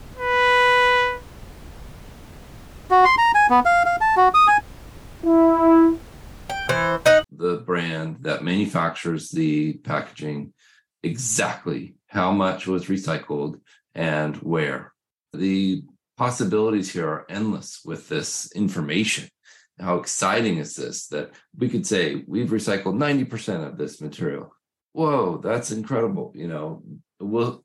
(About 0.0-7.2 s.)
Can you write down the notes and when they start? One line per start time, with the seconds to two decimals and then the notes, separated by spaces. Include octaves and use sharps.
0.17 B4
2.91 F#4
3.05 C6
3.18 A#5
3.35 G#5
3.50 B3
3.65 F5
3.86 F5
4.01 A5
4.17 F#4
4.34 D#6
4.47 G#5
5.26 E4
6.50 G5
6.69 E3 C5
7.06 D#4 D#5 F#5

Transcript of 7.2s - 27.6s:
the brand that manufactures the packaging exactly how much was recycled and where. The possibilities here are endless with this information. How exciting is this that we could say we've recycled 90% of this material? Whoa, that's incredible. You know, we'll